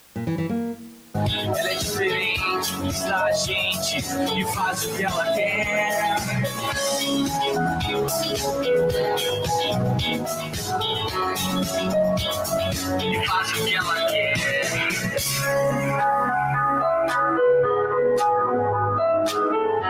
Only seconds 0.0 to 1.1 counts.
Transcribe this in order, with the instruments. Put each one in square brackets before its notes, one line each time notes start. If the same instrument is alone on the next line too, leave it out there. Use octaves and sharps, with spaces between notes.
[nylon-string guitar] A#2
E3
E3
A#3